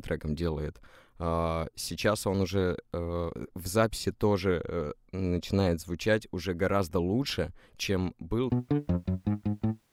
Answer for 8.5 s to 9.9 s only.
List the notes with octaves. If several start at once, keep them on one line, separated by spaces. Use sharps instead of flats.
B2
D3
F2
F#2
G#2
G#2
A2